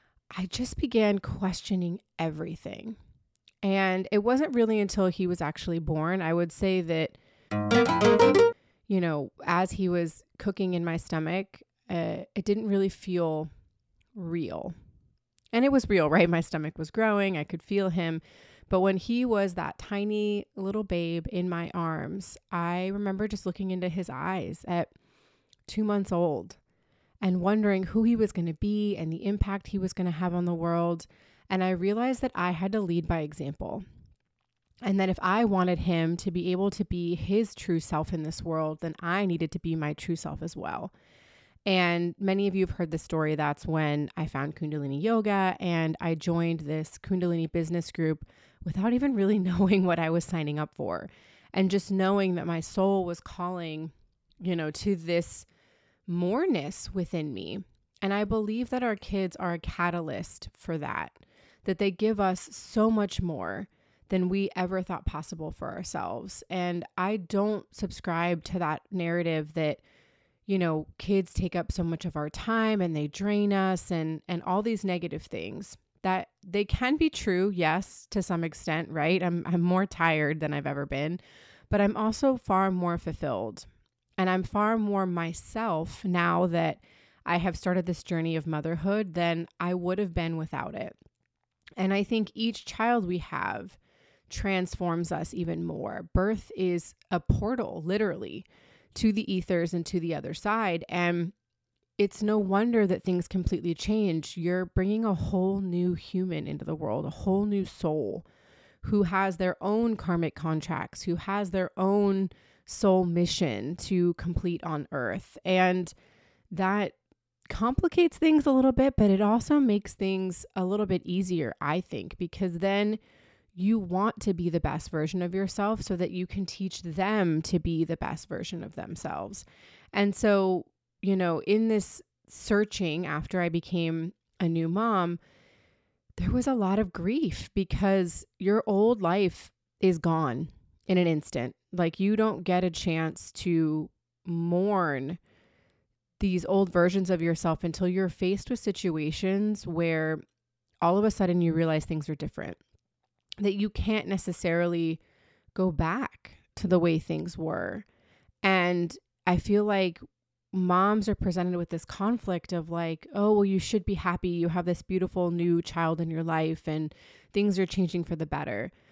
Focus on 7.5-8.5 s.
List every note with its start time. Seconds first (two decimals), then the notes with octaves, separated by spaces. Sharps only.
7.51 G#2
7.71 A#3 B3
7.85 F2 E4
8.01 G#3 A#3
8.19 G2 C4 A#4
8.35 G4 A#4